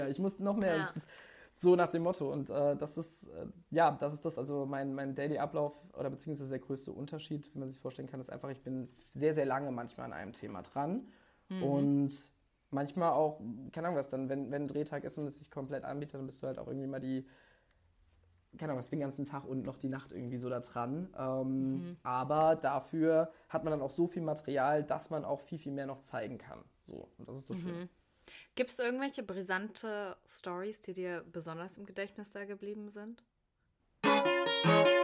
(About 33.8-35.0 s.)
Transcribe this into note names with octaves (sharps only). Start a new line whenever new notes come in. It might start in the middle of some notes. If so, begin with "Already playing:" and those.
G#3 C#4 B4
F4
A#4
E3 G#3 C#5
F4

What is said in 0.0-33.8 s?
mehr. Ich muss noch mehr. Ja. So nach dem Motto. Und äh, das ist, äh, ja, das ist das, also mein, mein Daily-Ablauf oder beziehungsweise der größte Unterschied, wie man sich vorstellen kann, ist einfach, ich bin sehr, sehr lange manchmal an einem Thema dran. Mhm. Und manchmal auch, keine Ahnung was, dann, wenn, wenn ein Drehtag ist und es sich komplett anbietet, dann bist du halt auch irgendwie mal die, keine Ahnung was, den ganzen Tag und noch die Nacht irgendwie so da dran. Ähm, mhm. Aber dafür hat man dann auch so viel Material, dass man auch viel, viel mehr noch zeigen kann. So, und das ist so mhm. schön. Gibt es irgendwelche brisante Stories, die dir besonders im Gedächtnis da geblieben sind?